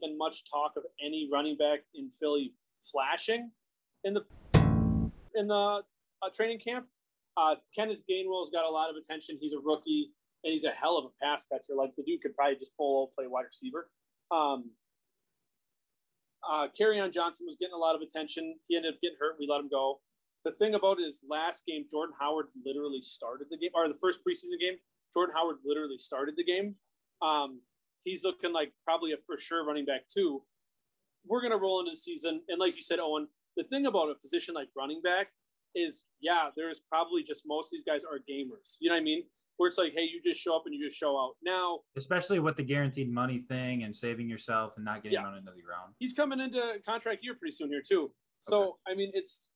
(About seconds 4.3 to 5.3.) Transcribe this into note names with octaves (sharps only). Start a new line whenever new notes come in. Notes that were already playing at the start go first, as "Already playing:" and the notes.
D1 A1 F2 D3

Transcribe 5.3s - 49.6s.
in the uh, training camp. Uh, Kenneth Gainwell's got a lot of attention. He's a rookie and he's a hell of a pass catcher. Like the dude could probably just full play wide receiver. Um, uh, on Johnson was getting a lot of attention. He ended up getting hurt. We let him go. The thing about his last game, Jordan Howard literally started the game, or the first preseason game, Jordan Howard literally started the game. Um, he's looking like probably a for sure running back too. We're gonna roll into the season, and like you said, Owen, the thing about a position like running back is, yeah, there's probably just most of these guys are gamers. You know what I mean? Where it's like, hey, you just show up and you just show out. Now especially with the guaranteed money thing and saving yourself and not getting Yeah. run into the ground. he's coming into contract year pretty soon here too. So I mean, it's